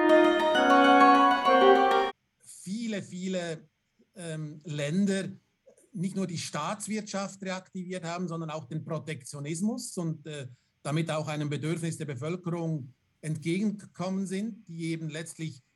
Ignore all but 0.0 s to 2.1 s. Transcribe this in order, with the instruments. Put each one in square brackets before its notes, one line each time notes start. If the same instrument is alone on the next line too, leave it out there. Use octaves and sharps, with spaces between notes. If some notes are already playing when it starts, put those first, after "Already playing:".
Already playing: [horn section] D#4 F4
[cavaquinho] D#5
D#5
A#5
[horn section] B3 C#4 [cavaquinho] F#5
[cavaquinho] C#5
F#5
C#5
B5
F#5
[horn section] A#3 C4 [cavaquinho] C#5
[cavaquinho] G4
G4
A#4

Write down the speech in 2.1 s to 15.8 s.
viele, viele ähm, Länder nicht nur die Staatswirtschaft reaktiviert haben, sondern auch den Protektionismus und damit auch einem Bedürfnis der Bevölkerung entgegengekommen sind, die eben letztlich